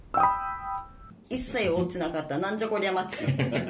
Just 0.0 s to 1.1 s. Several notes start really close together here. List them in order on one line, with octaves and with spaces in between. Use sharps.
E6 G5 D#6 B5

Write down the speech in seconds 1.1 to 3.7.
一切落ちなかった。なんじゃこりゃマッチ。